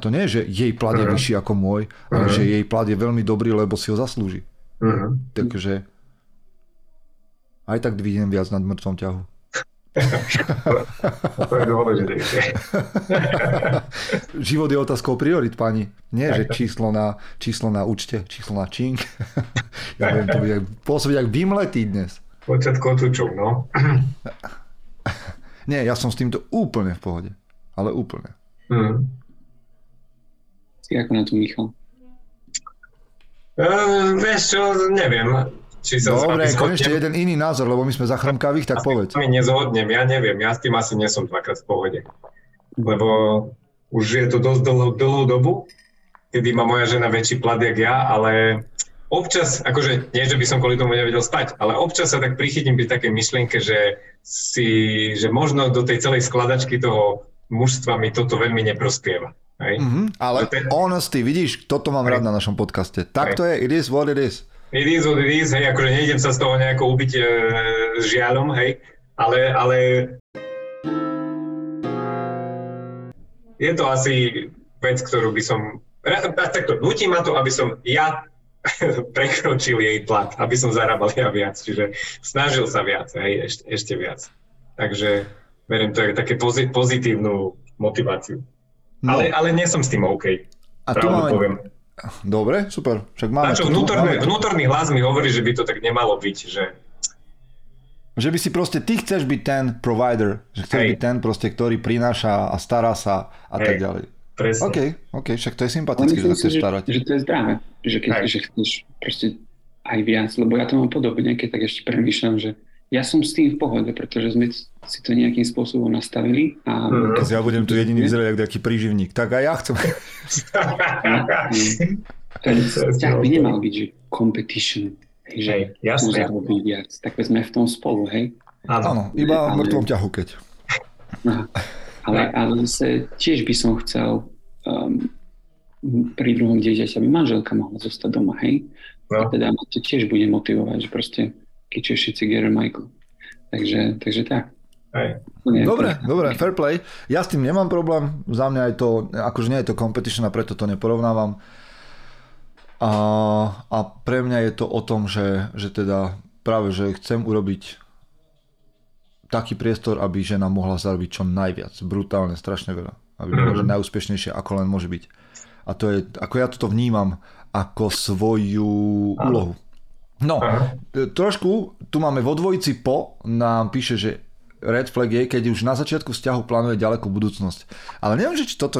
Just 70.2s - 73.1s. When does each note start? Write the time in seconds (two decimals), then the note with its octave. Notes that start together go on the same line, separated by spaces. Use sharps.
70.35 C5 D#5
70.84 D#3 C4 E4 A4
71.83 B2 F3 G#4 C6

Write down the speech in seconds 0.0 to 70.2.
to nie je, že jej plat je uh-huh. vyšší ako môj, ale uh-huh. že jej plat je veľmi dobrý, lebo si ho zaslúži. Uh-huh. Takže aj tak vidím viac nad mŕtvom ťahu. To je Život je otázkou priorit, pani. Nie, že číslo na, číslo na účte, číslo na čink. ja viem, to bude pôsobiť jak vymletý dnes. Počet kotúčov, no. Nie, ja som s týmto úplne v pohode. Ale úplne. Hmm. Si ako na to, Michal? Uh, vieš čo, neviem či sa Dobre, konečne jeden iný názor, lebo my sme zachromkavých, tak povedz. Ja nezhodnem, ja neviem, ja s tým asi nesom dvakrát v pohode. Lebo už je to dosť dlhú, dlhú dobu, kedy má moja žena väčší plat, jak ja, ale občas, akože nie, že by som kvôli tomu nevedel spať, ale občas sa tak prichytím pri takej myšlienke, že si, že možno do tej celej skladačky toho mužstva mi toto veľmi neprospieva. Hej? Mm-hmm, ale ten... honesty, vidíš, toto mám hej. rád na našom podcaste. Tak to je, it is what it is it is what it is, hej, akože nejdem sa z toho nejako ubiť e, žiaľom, hej, ale, ale